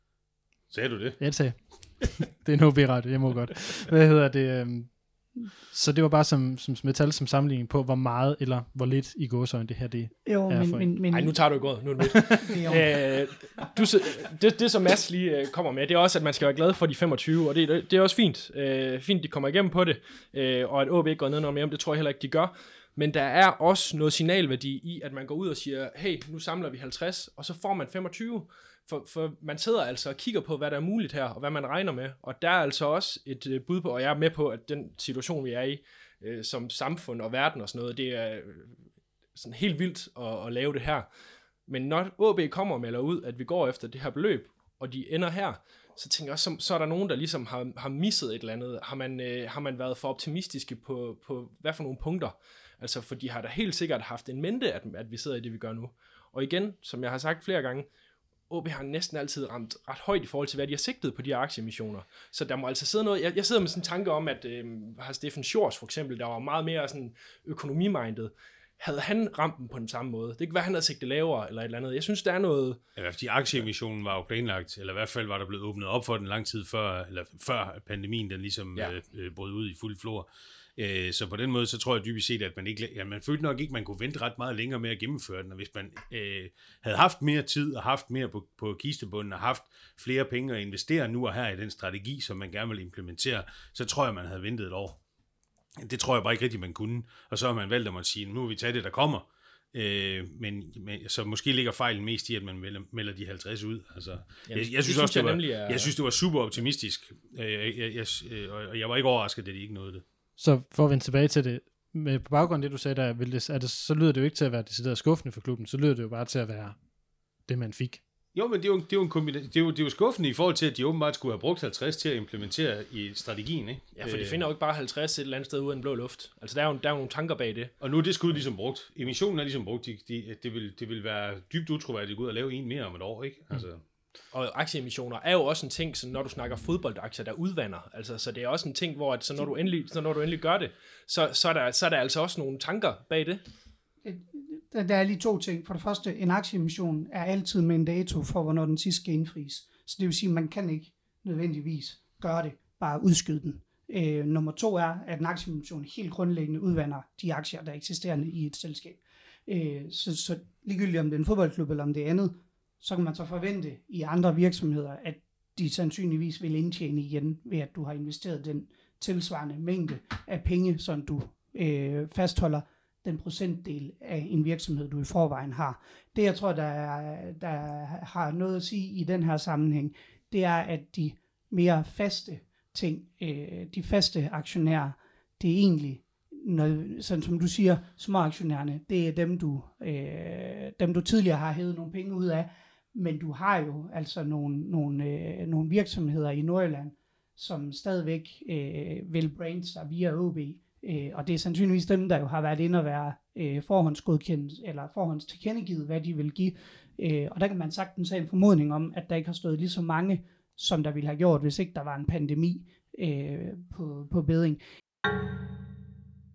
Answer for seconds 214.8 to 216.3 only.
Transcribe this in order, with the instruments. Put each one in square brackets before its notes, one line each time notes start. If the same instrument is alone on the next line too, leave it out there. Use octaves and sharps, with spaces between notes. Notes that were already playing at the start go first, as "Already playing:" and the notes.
[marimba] E2 A2 C#3 F#3 G3 G#4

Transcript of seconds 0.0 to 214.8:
Sagde du det? Ja, det sagde det er en HB-radio, jeg må godt. Hvad hedder det? øhm, Så det var bare som, som metal som sammenligning på, hvor meget eller hvor lidt i gåsøjne det her det Jo, Ja, men, for- men, men Nej, nu tager du i gået. Nu er det er Øh, du, det, det, som Mads lige øh, kommer med, det er også, at man skal være glad for de 25, og det, det er også fint. Øh, fint, de kommer igennem på det, øh, og at OB ikke går ned noget mere, det tror jeg heller ikke, de gør. Men der er også noget signalværdi i, at man går ud og siger, hey, nu samler vi 50, og så får man 25. For, for man sidder altså og kigger på, hvad der er muligt her, og hvad man regner med. Og der er altså også et øh, bud på, og jeg er med på, at den situation, vi er i, øh, som samfund og verden og sådan noget, det er øh, sådan helt vildt at, at lave det her. Men når AB kommer og melder ud, at vi går efter det her beløb, og de ender her, så tænker jeg også, så, så er der nogen, der ligesom har, har misset et eller andet. Har man, øh, har man været for optimistiske på, på hvad for nogle punkter? Altså, for de har da helt sikkert haft en mente, at, at vi sidder i det, vi gør nu. Og igen, som jeg har sagt flere gange, OB har næsten altid ramt ret højt i forhold til, hvad de har sigtet på de her aktiemissioner. Så der må altså sidde noget... Jeg, jeg sidder med sådan en tanke om, at øh, har Steffen Schors for eksempel, der var meget mere sådan økonomimindet, havde han ramt den på den samme måde? Det kan være, han havde sigtet lavere eller et eller andet. Jeg synes, der er noget... Ja, fordi aktieemissionen var jo planlagt, eller i hvert fald var der blevet åbnet op for den lang tid før, eller før pandemien den ligesom Ja. ja. øh, øh, brød ud i fuld flor. Øh, så på den måde, så tror jeg dybest set, at man ikke, ja, man følte nok ikke, man kunne vente ret meget længere med at gennemføre den, og hvis man øh, havde haft mere tid og haft mere på, på kistebunden og haft flere penge at investere nu og her i den strategi, som man gerne vil implementere, så tror jeg, man havde ventet et år. Det tror jeg bare ikke rigtigt, man kunne. Og så har man valgt at måtte sige, nu vil vi tage det, der kommer. Øh, men, men, så måske ligger fejlen mest i, at man melder, melder de 50 ud. Altså, jeg, jeg, synes synes også, jeg det var, nemlig er- jeg synes, det var super optimistisk. Øh, jeg, jeg, jeg, øh, og og jeg var ikke overrasket, at de ikke nåede det. Så for at vende tilbage til det, med, på baggrund af det, du sagde der, vil det, er det, så lyder det jo ikke til at være decideret skuffende for klubben, så lyder det jo bare til at være det, man fik. Jo, men det er jo, det er jo, en kombina- det er jo, det er jo skuffende i forhold til, at de åbenbart skulle have brugt 50 til at implementere i strategien. Ikke? Ja, for de finder jo ikke bare 50 et eller andet sted ud af den blå luft. Altså, der er jo, der er jo nogle tanker bag det. Og nu er det skud ligesom brugt. Emissionen er ligesom brugt. De, de, det, vil, det vil være dybt utroværdigt at gå ud og lave en mere om et år. Ikke? Altså, Og aktieemissioner er jo også en ting, så når du snakker fodboldaktier, der udvander. Altså, så det er også en ting, hvor at, så når du endelig, så når du endelig gør det, så, så, er der, så er der altså også nogle tanker bag det der, der er lige to ting. For det første, en aktieemission er altid med en dato for, hvornår den sidst skal indfries. Så det vil sige, at man kan ikke nødvendigvis gøre det, bare udskyde den. Øh, nummer to er, at en aktieemission helt grundlæggende udvander de aktier, der er eksisterende i et selskab. Øh, så, så ligegyldigt om det er en fodboldklub eller om det er andet, så kan man så forvente i andre virksomheder, at de sandsynligvis vil indtjene igen, ved at du har investeret den tilsvarende mængde af penge, som du øh, fastholder den procentdel af en virksomhed, du i forvejen har. Det, jeg tror, der, er, der har noget at sige i den her sammenhæng, det er, at de mere faste ting, øh, de faste aktionærer, det er egentlig, når, sådan som du siger, små aktionærerne, det er dem du, øh, dem, du tidligere har hævet nogle penge ud af, men du har jo altså nogle, nogle, øh, nogle virksomheder i Nordjylland, som stadigvæk øh, vil brande sig via OB, øh, og det er sandsynligvis dem, der jo har været inde og være øh, forhåndsgodkendt, eller forhåndstilkendegivet, hvad de vil give. Øh, og der kan man sagtens have en formodning om, at der ikke har stået lige så mange, som der ville have gjort, hvis ikke der var en pandemi øh, på, på beding.